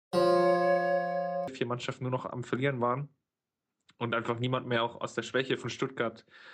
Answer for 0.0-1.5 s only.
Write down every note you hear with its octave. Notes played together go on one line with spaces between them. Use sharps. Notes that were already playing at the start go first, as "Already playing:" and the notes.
F3 C#5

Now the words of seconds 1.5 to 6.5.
vier Mannschaften nur noch am Verlieren waren und einfach niemand mehr auch aus der Schwäche von Stuttgart